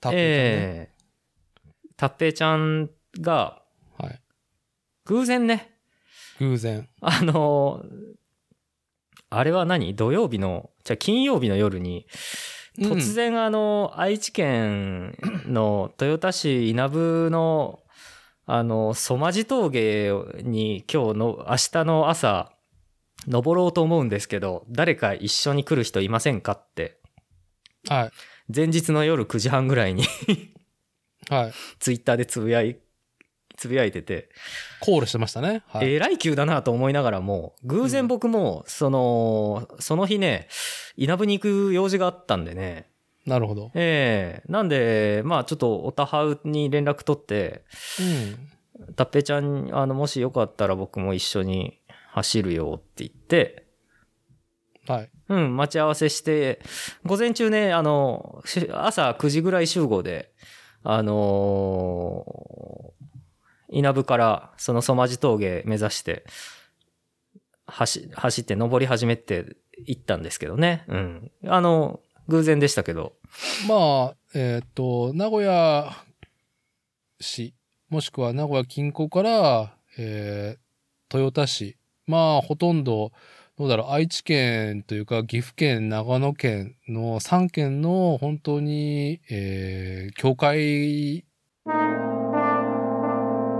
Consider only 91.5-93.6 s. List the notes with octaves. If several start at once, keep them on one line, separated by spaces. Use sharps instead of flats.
A#2 A3 C4 D#4
D4
D4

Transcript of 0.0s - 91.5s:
タッペええタッペイちゃんが、ちゃんね。はい。偶然ね、偶然。あのーあれは何？土曜日の、じゃあ金曜日の夜に、うん突然あの、愛知県の豊田市稲部の、あの、ソマジ峠に今日の、明日の朝、登ろうと思うんですけど、誰か一緒に来る人いませんかって、はい。前日の夜9時半ぐらいに はい。ツイッターでつぶやい、つぶやいてて、コールしてましたね。はい。えらい急だなと思いながらも、偶然僕も、その、その日ね、稲部に行く用事があったんでね、なるほど。ええなんで、まあちょっとおたはうに連絡取って、うん。たっぺちゃん、あの、もしよかったら僕も一緒に走るよって言って、はい。うん、待ち合わせして、午前中ね、あの、し朝9時ぐらい集合で、あのー稲部からそのソマジ峠目指して、走、走って登り始めて行ったんですけどね。うん。あの、偶然でしたけど。まあ、えっ、と、名古屋市、もしくは名古屋近郊から、えー、豊田市。まあ、ほとんど、どうだろう、愛知県というか、岐阜県、長野県の3県の本当に、えー、境界